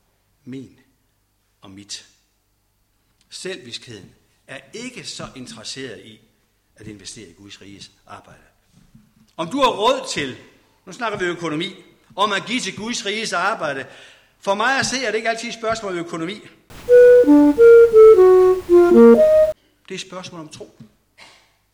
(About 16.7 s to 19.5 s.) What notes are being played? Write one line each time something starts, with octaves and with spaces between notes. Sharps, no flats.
B4
D4
A#4
A4
F#4
F4
A#3
D#5